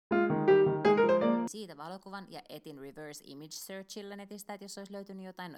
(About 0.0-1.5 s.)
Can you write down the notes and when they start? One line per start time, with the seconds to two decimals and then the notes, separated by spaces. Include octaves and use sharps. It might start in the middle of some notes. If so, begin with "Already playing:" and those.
0.11 G#3 F4
0.30 D#3
0.48 G3 G4
0.66 D#3
0.85 G#3 G#4
0.97 A#4
1.03 F3
1.09 C5
1.21 A#3 D5